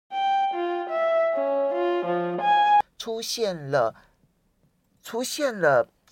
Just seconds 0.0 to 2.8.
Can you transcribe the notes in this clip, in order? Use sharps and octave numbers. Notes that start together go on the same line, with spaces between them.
G5
F4
E5
C#4
F4
F3
G#5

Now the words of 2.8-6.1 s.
出现了。出现了